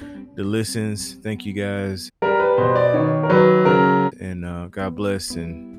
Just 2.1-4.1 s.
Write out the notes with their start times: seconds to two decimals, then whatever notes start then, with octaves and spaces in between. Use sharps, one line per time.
2.22 G3 A#4
2.40 B4
2.58 B2 C5
2.76 D5
2.94 D#3 C#5
3.23 A#4
3.30 F#3 B4
3.65 C#3 A#4